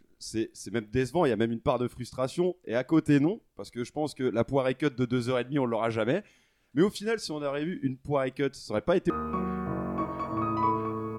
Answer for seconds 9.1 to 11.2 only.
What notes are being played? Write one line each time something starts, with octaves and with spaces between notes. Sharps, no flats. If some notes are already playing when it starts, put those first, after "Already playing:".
Already playing: D#2 D#6
F#3 C#6
F#1
D#4 C#6
C#6
A2
C#6
D#6
B5
A3 C#6
C#6